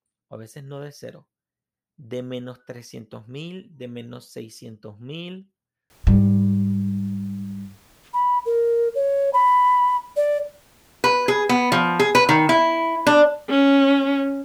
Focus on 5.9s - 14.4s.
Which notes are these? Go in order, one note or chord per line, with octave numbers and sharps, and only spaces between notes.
G#2 G3
B5
A#4
C#5
B5
D5
B4
G#4
B3
F3
G#4
B4
D#3
E4
D4
C#4